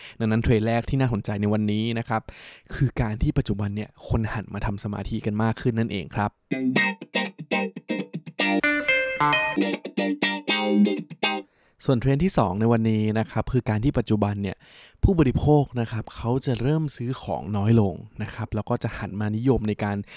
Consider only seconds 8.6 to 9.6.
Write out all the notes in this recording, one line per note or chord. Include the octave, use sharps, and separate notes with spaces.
D4
C5
D3
D#5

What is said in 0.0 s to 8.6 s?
ดังนั้นเทรนด์แรกที่น่าสนใจในวันนี้นะครับคือการที่ปัจจุบันเนี่ยคนหันมาทำสมาธิกันมากขึ้นนั่นเองครับ